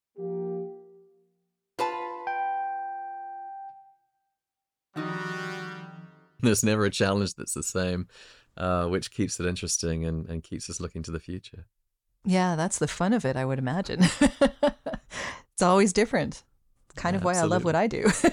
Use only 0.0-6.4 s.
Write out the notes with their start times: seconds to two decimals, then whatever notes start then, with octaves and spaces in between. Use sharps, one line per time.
0.18 F3 A#3 G4
1.79 F4 B4 A5
2.27 G5
4.96 F2 D#3 F3 G3 D#4 F#4 D#5